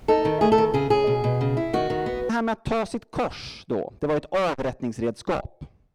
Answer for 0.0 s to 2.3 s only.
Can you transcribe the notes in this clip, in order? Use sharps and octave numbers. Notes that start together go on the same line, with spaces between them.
D#4 A4
D#3
A3 G#4
A4
D#3
C#3 G#4
C#3 G#4
B2
B2
C#3
E4
D#3 F#4
D#3
B3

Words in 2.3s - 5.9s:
här med att ta sitt kors då, det var ett avrättningsredskap.